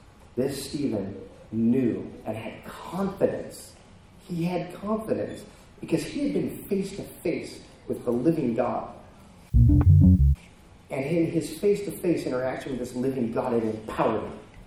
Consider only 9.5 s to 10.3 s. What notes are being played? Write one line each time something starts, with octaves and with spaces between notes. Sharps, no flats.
B1 A#2
E1 C2 D4
F#2 D3
F2 F#3 C#4
C#2